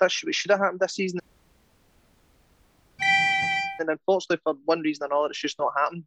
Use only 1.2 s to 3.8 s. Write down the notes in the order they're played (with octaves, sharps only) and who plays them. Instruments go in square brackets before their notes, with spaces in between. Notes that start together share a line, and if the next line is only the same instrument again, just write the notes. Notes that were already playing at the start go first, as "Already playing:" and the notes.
[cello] G5 [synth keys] B6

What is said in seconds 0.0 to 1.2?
That should, should have happened this season.